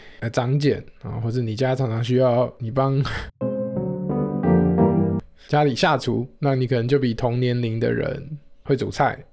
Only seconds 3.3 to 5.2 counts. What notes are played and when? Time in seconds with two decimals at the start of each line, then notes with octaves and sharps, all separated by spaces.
3.41 B2 G#3 C4 C5
3.75 D2 D3 F#3
4.09 D2 D3 G3 B3
4.43 F2 D3 F3 A#3 G4
4.78 G2 E3 G3 A#3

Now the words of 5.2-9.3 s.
家里下厨， 那你可能就比同年龄的人会煮菜